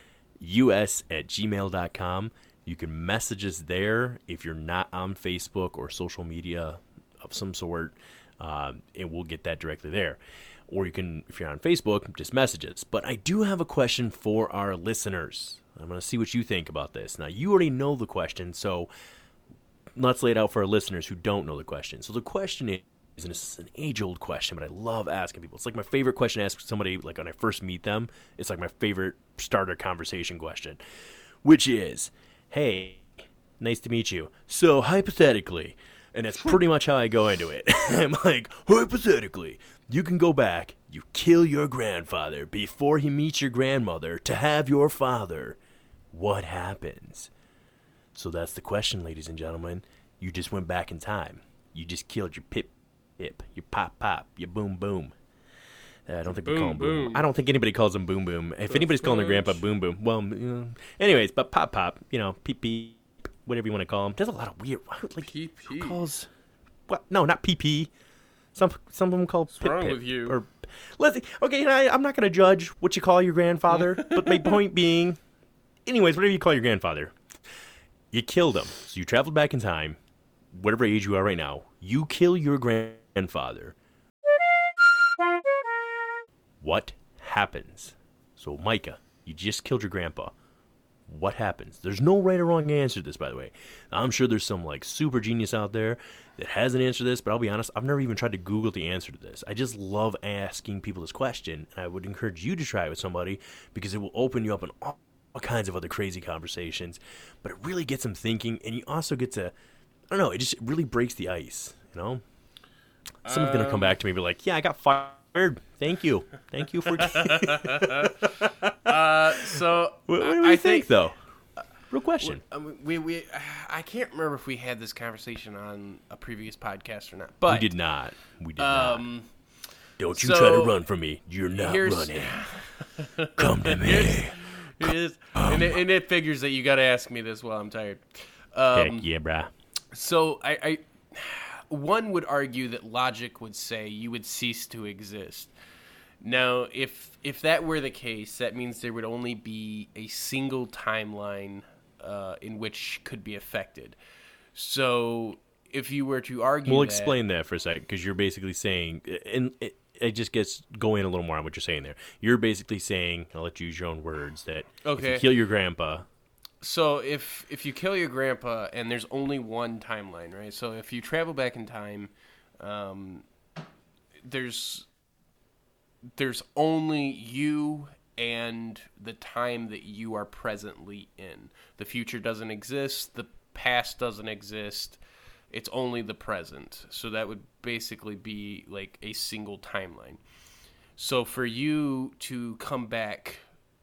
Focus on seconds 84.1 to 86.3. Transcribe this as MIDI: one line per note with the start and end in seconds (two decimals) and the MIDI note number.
84.24 84.36 74
84.37 84.67 77
84.78 85.12 89
85.18 85.36 65
85.44 85.61 73
85.64 86.19 70